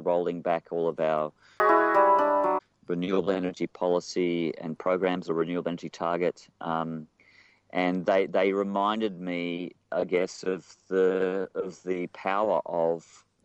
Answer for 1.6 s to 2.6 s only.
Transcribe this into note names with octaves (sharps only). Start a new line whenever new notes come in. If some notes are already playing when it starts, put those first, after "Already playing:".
Already playing: G#3 F#4 G#4 B4 C#5
E4
G3
D4
F#3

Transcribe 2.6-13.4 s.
renewable energy policy and programs, or renewable energy target. Um, and they they reminded me, I guess, of the of the power of